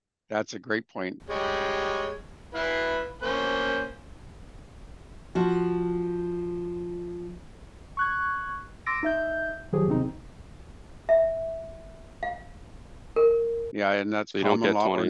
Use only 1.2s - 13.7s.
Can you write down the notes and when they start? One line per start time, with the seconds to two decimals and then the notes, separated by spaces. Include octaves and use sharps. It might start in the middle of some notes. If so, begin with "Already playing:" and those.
1.30 G3 G#3 C#5
2.55 E4 B4 F5
3.22 A#3 C#4 C5
5.35 F3 F#4
7.97 C#6 F#6 G#6
8.86 C6 D6 E6 A6 A#6 D7
9.03 D#4 E5 G6
9.73 D#3 F3 F#3 G4 G#4
9.87 E2 C3 D#3 C4 D#4
11.09 E5
12.23 F5
13.16 A#4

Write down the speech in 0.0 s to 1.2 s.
That's a great point.